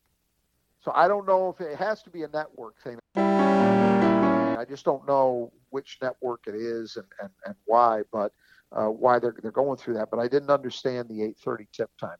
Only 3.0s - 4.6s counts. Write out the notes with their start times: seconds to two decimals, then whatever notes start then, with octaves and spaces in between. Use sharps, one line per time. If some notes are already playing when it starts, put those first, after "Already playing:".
3.17 G3 E4
3.39 C#4
3.60 A#2
3.81 A#3
4.02 E4
4.23 C#4